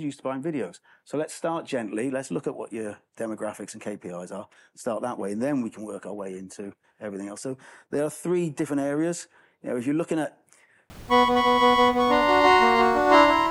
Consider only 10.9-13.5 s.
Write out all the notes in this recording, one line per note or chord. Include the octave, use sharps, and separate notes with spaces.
B3 B5 C#6
B3
B5 C#6
B3
B3
B3
B3 C#6
D4 A#5 C6
F#4
F#4
A#3
F#4
D4
E4 A#5 C6
E4